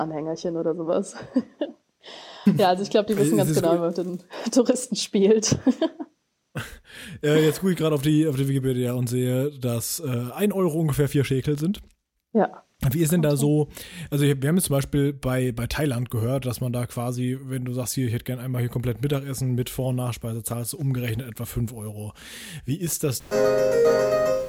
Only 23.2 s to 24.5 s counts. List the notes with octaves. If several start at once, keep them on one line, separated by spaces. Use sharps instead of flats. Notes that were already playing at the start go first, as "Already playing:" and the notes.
C3 G#3 C5
D#5
C5
A#4
C3 G#3 D#5
C5
D#5
C5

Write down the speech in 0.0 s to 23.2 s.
Anhängerchen oder sowas. ja, also ich glaube, die wissen ganz genau, wie man mit den Touristen spielt. Ja, jetzt gucke ich gerade auf die, auf die Wikipedia und sehe, dass äh, ein Euro ungefähr vier Schäkel sind. Ja. Wie ist denn da so, also wir haben jetzt zum Beispiel bei, bei Thailand gehört, dass man da quasi, wenn du sagst, hier, ich hätte gerne einmal hier komplett Mittagessen mit Vor- und Nachspeise, zahlst du umgerechnet etwa 5 Euro. Wie ist das